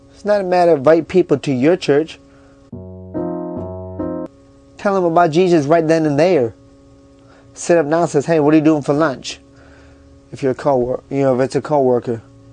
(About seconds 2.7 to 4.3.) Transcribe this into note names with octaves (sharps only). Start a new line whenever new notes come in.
F#2
F3 C4 D#4
F#2
F3 C4 D#4